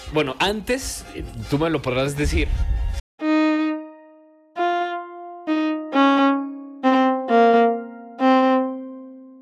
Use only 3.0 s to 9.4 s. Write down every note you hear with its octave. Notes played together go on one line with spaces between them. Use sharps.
D#4
F4
D#4
C#4
C4
A#3
C4